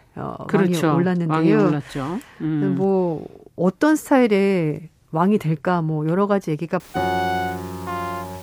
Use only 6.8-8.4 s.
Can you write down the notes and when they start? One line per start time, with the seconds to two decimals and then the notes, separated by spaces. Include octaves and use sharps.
6.95 F#2 F3 F#5
7.87 F4